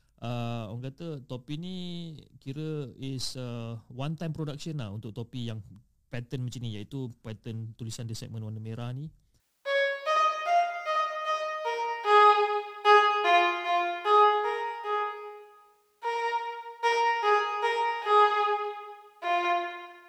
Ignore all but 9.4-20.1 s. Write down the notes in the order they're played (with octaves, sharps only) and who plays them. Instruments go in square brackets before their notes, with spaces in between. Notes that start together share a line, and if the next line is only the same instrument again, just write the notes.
[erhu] C#5
D#5
F5
D#5
D#5
A#4
G#4
G#4
F4
F4
G#4
A#4
G#4
A#4
A#4
G#4
A#4
G#4
F4